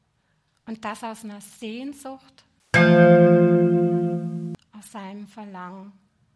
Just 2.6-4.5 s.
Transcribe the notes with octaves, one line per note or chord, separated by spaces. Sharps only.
E3 F3 A3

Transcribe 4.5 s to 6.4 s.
aus seinem Verlangen,